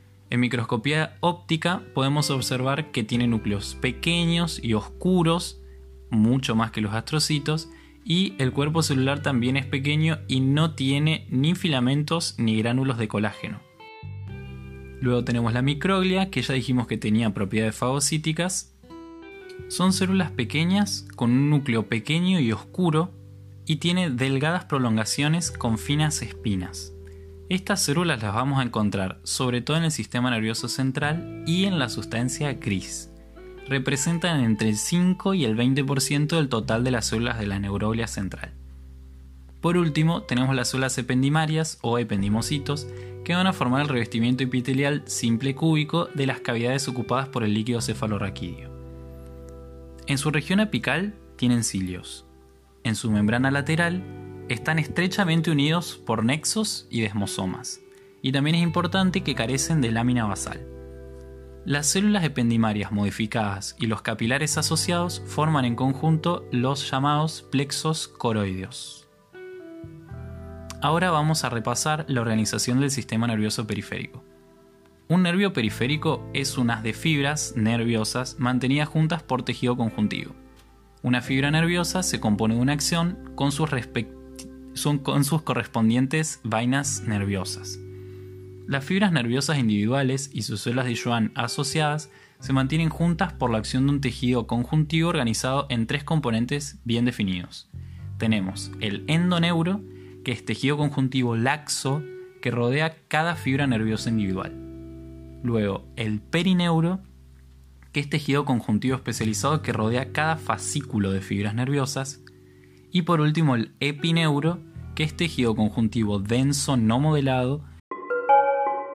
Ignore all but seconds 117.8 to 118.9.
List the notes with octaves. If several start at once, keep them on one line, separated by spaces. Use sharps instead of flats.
F#4
B4
C#5 G#5
C#5
F#4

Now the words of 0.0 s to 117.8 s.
En microscopía óptica podemos observar que tiene núcleos pequeños y oscuros, mucho más que los astrocitos, y el cuerpo celular también es pequeño y no tiene ni filamentos ni gránulos de colágeno. Luego tenemos la microglia, que ya dijimos que tenía propiedades fagocíticas. Son células pequeñas con un núcleo pequeño y oscuro y tiene delgadas prolongaciones con finas espinas. Estas células las vamos a encontrar sobre todo en el sistema nervioso central y en la sustancia gris. Representan entre el 5 y el 20% del total de las células de la neuroglia central. Por último, tenemos las células ependimarias o ependimocitos que van a formar el revestimiento epitelial simple cúbico de las cavidades ocupadas por el líquido cefalorraquídeo. En su región apical tienen cilios. En su membrana lateral están estrechamente unidos por nexos y desmosomas, y también es importante que carecen de lámina basal. Las células ependimarias modificadas y los capilares asociados forman en conjunto los llamados plexos coroideos. Ahora vamos a repasar la organización del sistema nervioso periférico. Un nervio periférico es un de fibras nerviosas mantenidas juntas por tejido conjuntivo. Una fibra nerviosa se compone de una acción con sus con sus correspondientes vainas nerviosas. Las fibras nerviosas individuales y sus células de Schwann asociadas se mantienen juntas por la acción de un tejido conjuntivo organizado en tres componentes bien definidos. Tenemos el endoneuro, que es tejido conjuntivo laxo que rodea cada fibra nerviosa individual. Luego el perineuro, que es tejido conjuntivo especializado que rodea cada fascículo de fibras nerviosas. Y por último el epineuro, que es tejido conjuntivo denso no modelado